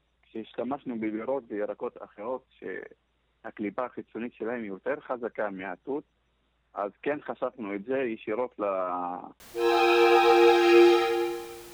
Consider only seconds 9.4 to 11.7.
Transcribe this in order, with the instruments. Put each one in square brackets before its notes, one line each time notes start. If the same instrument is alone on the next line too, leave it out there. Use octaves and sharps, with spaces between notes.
[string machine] F4 A#4 G5 G#5 D#6 E6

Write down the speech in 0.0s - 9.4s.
כשהשתמשנו בבירות וירקות אחרות, שהקליפה החיצונית שלהם היא יותר חזקה מהתות, אז כן חשפנו את זה ישירות ל...